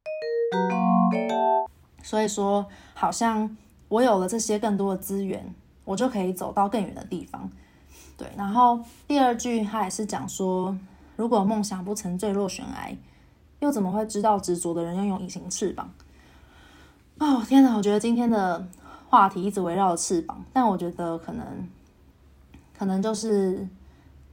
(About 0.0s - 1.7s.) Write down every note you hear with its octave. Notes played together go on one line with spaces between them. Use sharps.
D#5
A#4
F#3 F#4 G4 B4 A#5
F#3 A#3 F5 F#5 C6 C#6
A#3 A4 C#5 D5 E5 G5
G4 E5 F#5 A5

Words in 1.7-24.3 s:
所以说，好像我有了这些更多的资源，我就可以走到更远的地方。对，然后第二句他也是讲说，如果梦想不曾坠落悬崖，又怎么会知道执着的人拥有隐形翅膀？哦，天哪！我觉得今天的话题一直围绕着翅膀，但我觉得可能，可能就是